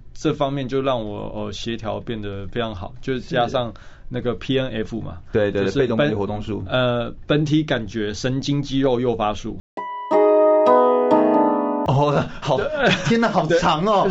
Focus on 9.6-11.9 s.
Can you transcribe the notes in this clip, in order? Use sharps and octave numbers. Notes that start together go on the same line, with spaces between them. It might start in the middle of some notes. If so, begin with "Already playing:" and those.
B5
D#4 F#4 G#4 D#5
B3 E5
D#3 A3 B3 D#4
D4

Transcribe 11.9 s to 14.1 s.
哦，好，天哪，好长哦！